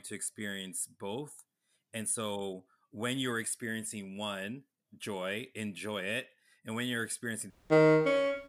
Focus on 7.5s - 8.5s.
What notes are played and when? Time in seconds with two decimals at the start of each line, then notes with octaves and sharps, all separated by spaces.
7.71 D#3
8.06 C#4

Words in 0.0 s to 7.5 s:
to experience both, and so when you're experiencing one joy, enjoy it, and when you're experiencing